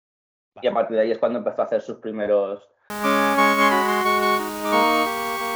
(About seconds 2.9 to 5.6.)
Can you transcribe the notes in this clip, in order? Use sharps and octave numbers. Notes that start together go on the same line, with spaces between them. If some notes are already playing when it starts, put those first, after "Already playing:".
Already playing: G#3
C#4 D6
G#3 C#6
C6
F#4 B5
C6
G#3 C#6
C#6
D#4
D6
A#3 C#6
G4
A#3